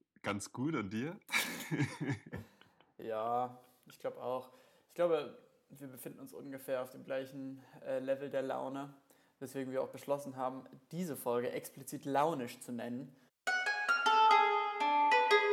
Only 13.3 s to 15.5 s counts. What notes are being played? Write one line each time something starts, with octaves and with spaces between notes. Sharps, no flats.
F#5
G#5
F6
A4
G#4
D4
B4
G#4